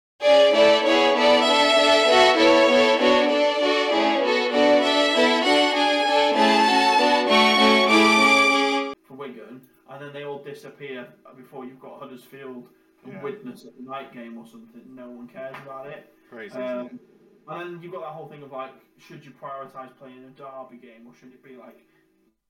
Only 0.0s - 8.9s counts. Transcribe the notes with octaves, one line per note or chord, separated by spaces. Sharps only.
C#4 G#4 D5
A3 E4 A4 D5
B3 E4 G#4 C#5
B3 E4 A4 D5
D4 A4 E5
D4 A4
B3 F#4 A4
B3 E4 A4 C#5
B3 E4 A4
B3 D4 F#4 C#5
D4 A4 D5
D4 F#4 A4
A3 C#4 E4 G#4
B3 F#4 A4
B3 D4 F#4 A4 D5
D4 A4 E5
B3 E4 A4
D4 F#4 A4 F#5
D4 G#4 G#5
D4 A4
A3 C#4 E4 G#4 A5
C#4 F#4 A4
B3 D4 F#4
A3 D4 F#4 C#6
A3 C#4 F#4
A3 E4 G#4 D6
C#4 G#4
C#4 G#4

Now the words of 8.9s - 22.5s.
for Wigan, and then they all disappear before you've got Huddersfield and Yeah. Widnes at the night game or something. No one cares about it. Crazy, isn't it? Um, and then you've got that whole thing of like, should you prioritise playing a derby game or should it be like